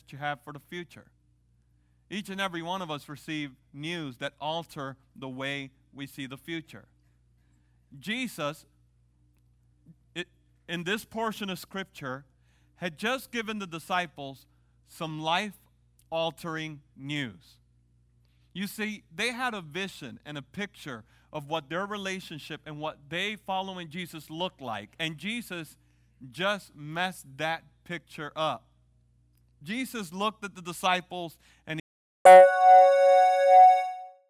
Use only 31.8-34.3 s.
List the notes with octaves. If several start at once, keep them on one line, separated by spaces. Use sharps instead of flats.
C#5 F#5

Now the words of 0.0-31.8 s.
that you have for the future. Each and every one of us receive news that alter the way we see the future. Jesus, it, in this portion of Scripture, had just given the disciples some life altering news. You see, they had a vision and a picture of what their relationship and what they following Jesus looked like, and Jesus just messed that picture up. Jesus looked at the disciples and